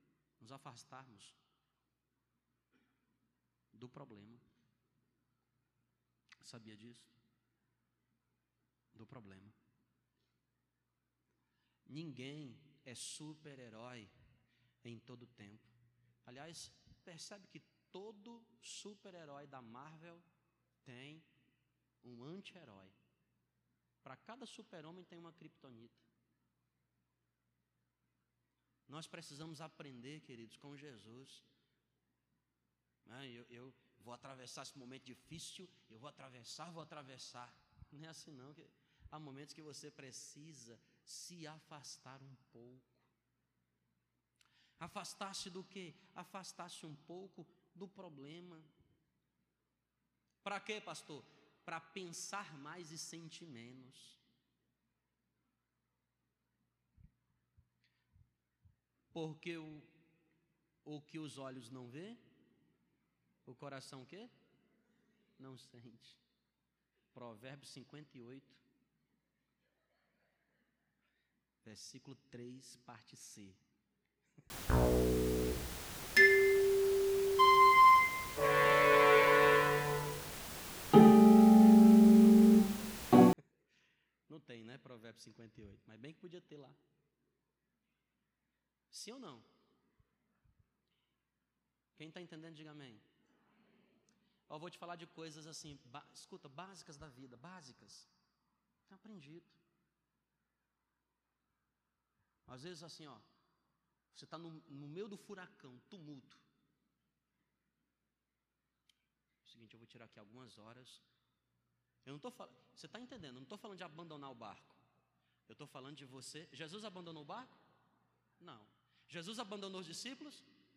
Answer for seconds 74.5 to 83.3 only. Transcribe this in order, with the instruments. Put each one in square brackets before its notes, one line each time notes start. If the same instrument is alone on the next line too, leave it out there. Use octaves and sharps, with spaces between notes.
[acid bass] B1
[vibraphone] G4 [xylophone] A6 C7
[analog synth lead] C6
[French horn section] D3 [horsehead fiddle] A4 B4 [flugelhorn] C#5
[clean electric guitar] G3 A3 G4 G#4
F#3 B3 D4 F#4